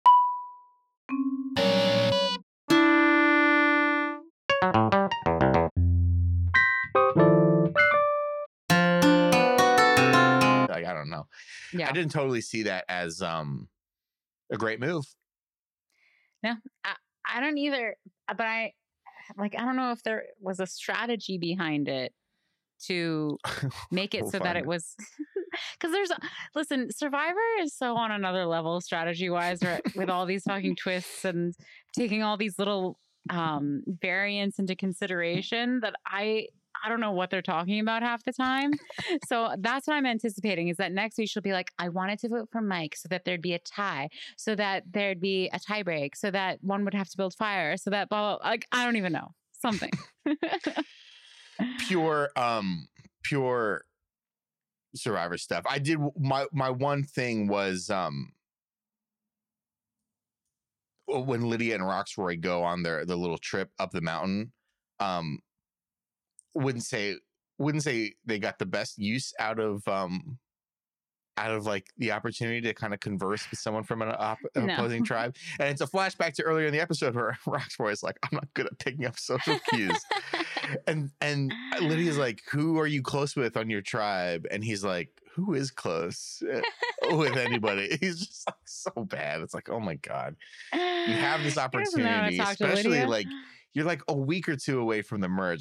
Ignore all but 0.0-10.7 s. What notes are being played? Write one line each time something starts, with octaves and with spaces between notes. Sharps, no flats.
B5
C4 C#4
A#2 F#3 G3 D4 A#4 C#5
B4
D4 E4
C#5
F#3
A2
G3
A#5
E2
C2
E2
F2
C6 G6 A#6 B6
G4 C5 C#6 D#6
D#3 F3 E4 A4 D5
D5 E6 F#6 C7
D5 D6
F3
D4
B3
F#4
A4
C3
F4
G#3